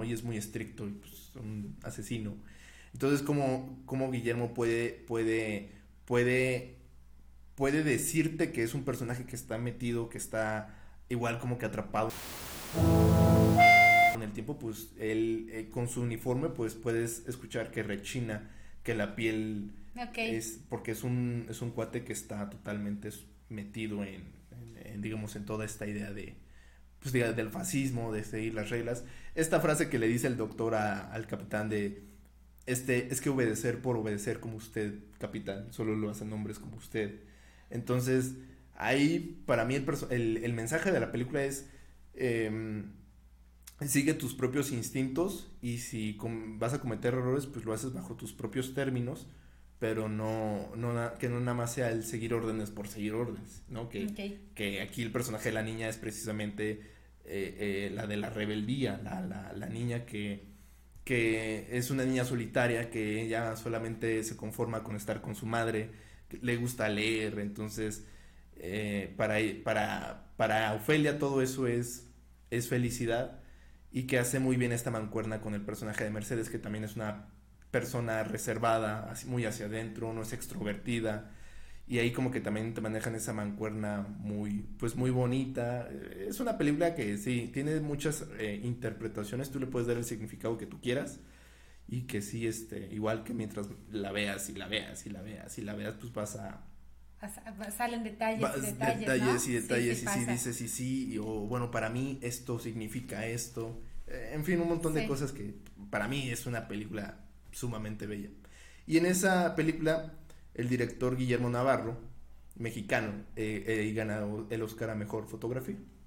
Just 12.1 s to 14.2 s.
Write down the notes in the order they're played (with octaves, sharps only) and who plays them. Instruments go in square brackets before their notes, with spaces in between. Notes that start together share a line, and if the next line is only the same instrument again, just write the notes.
[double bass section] F2 A2 E3
[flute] F5